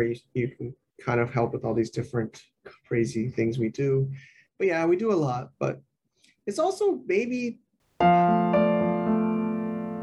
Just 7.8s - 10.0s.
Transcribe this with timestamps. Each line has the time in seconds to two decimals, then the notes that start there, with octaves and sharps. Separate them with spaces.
8.00 F3 F5
8.28 A3
8.53 A3 D5
8.81 F3
9.06 A3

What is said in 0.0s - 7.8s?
You, you can kind of help with all these different crazy things we do. But yeah, we do a lot. But it's also maybe